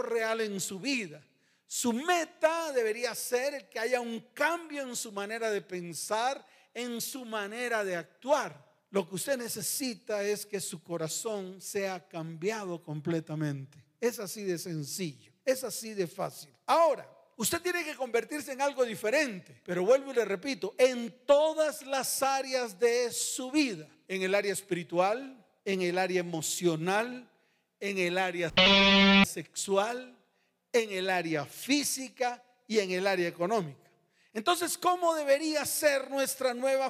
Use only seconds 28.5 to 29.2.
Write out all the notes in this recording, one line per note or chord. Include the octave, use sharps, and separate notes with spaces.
F#3
G3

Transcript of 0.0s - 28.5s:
real en su vida. Su meta debería ser que haya un cambio en su manera de pensar, en su manera de actuar. Lo que usted necesita es que su corazón sea cambiado completamente. Es así de sencillo, es así de fácil. Ahora, usted tiene que convertirse en algo diferente, pero vuelvo y le repito, en todas las áreas de su vida, en el área espiritual, en el área emocional, en el área